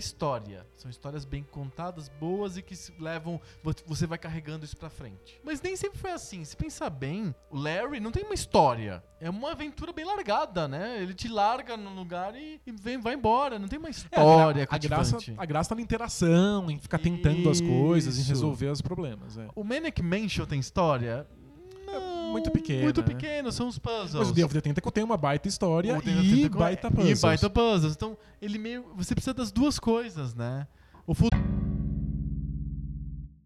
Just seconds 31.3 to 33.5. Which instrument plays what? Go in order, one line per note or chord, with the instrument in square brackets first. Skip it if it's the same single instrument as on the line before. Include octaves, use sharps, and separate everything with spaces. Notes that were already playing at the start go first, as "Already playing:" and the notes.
[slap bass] G#1 C#2 F#3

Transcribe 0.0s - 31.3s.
história. São histórias bem contadas, boas e que levam. vo- Você vai carregando isso pra frente. Mas nem sempre foi assim. Se pensar bem, o Larry não tem uma história. É uma aventura bem largada, né? Ele te larga no lugar e, e vem, vai embora. Não tem uma história É, a, graça, cativante. a graça tá na interação, em ficar tentando as coisas, em Isso. resolver os problemas. É. O Manic Mansion tem história? Muito pequena, Muito né? pequeno, são os puzzles. Mas o Day of the Tentacle tem uma baita história the e Tentacle baita é- puzzles. E baita puzzles. Então, ele meio. Você precisa das duas coisas, né? O Full